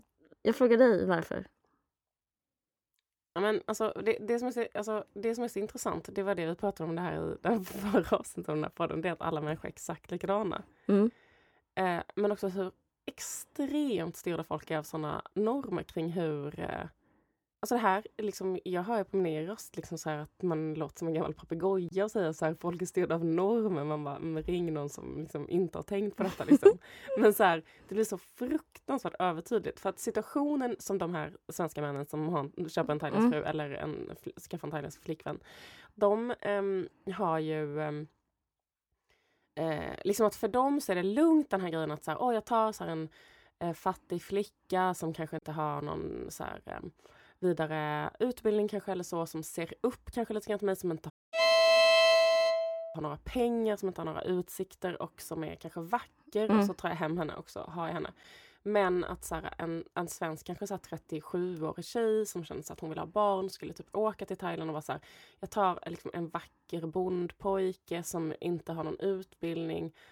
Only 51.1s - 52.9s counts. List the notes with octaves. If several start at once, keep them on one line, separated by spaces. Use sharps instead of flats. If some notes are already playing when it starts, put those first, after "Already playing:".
E5 C6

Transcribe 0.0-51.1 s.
Jag frågar dig varför. Ja, men alltså, det, det, som är så, alltså, det som är så intressant, det var det vi pratade om det här i den förra avsnittet av den här podden, det är att alla människor är exakt likadana. Mm. Eh, men också hur extremt styrda folk är av såna normer kring hur... Eh, alltså det här, liksom, jag hör ju på min egen röst liksom så här att man låter som en gammal papegoja och säger så här, folk är styrda av normer. Man bara, ring någon som liksom inte har tänkt på detta. Liksom. men så här, det blir så fruktansvärt övertydligt. För att situationen som de här svenska männen som har, köper en thailändsk Mm. fru eller en, skaffar en thailändsk flickvän. De ehm, har ju... Eh, liksom att för dem så är det lugnt den här grejen att så här, oh, jag tar så en eh, fattig flicka som kanske inte har någon så här, eh, vidare utbildning kanske eller så, som ser upp kanske lite grann till mig, som inte